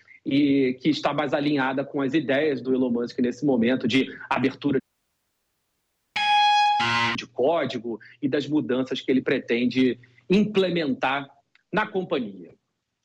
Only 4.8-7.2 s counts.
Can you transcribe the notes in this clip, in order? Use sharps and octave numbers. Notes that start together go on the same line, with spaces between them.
G#5
A#3 F4